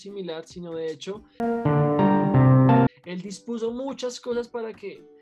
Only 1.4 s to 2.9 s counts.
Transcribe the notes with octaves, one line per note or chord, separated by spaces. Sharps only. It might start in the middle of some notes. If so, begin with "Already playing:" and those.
Already playing: A#3
D3
G3 A#5
C3
A#3 A5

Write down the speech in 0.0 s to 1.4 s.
similar, sino de hecho,